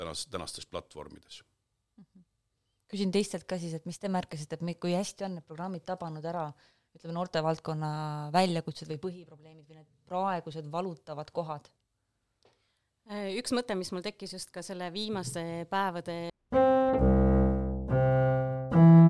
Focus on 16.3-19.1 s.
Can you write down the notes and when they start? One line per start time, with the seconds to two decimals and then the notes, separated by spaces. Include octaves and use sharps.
16.52 C4
16.98 C2
17.88 C3
18.71 E3